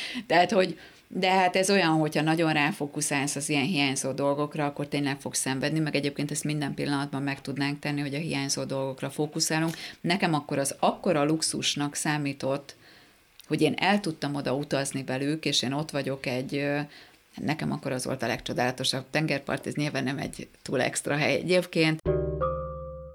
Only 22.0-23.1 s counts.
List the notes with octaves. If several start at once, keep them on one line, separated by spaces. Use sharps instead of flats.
C#2 D#3 F#4 G4 D5
C5 D6 D#6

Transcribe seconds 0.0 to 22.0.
Tehát, hogy de hát ez olyan, hogyha nagyon ráfókuszálsz az ilyen hiányzó dolgokra, akkor tényleg fogsz szenvedni, meg egyébként ezt minden pillanatban meg tudnánk tenni, hogy a hiányzó dolgokra fókuszálunk. Nekem akkor az akkora luxusnak számított, hogy én el tudtam oda utazni velük, és én ott vagyok egy Nekem akkor az volt a legcsodálatosabb tengerpart, ez nyilván nem egy túl extra hely egyébként,